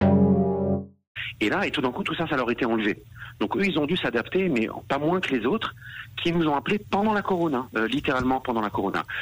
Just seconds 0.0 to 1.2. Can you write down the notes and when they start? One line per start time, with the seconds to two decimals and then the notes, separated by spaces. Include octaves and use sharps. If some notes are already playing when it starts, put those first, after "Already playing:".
0.01 F#2 C#3 G3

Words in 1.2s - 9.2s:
et là et tout d'un coup tout ça ça leur était enlevé. Donc eux ils ont dû s'adapter mais pas moins que les autres qui nous ont appelés pendant la corona, euh, littéralement pendant la corona.